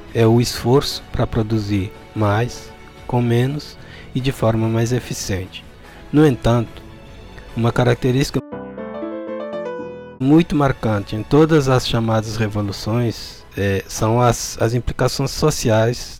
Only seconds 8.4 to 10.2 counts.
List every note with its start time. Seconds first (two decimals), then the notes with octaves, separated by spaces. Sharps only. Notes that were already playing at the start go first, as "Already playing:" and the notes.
Already playing: D4
8.52 C2 B4
8.77 A3 C5
8.94 D5
9.02 E4
9.11 C5
9.27 A3 C5
9.40 D5
9.53 F3 D5
9.65 B4
9.79 E1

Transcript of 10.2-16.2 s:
muito marcante em todas as chamadas revoluções é, são as, as implicações sociais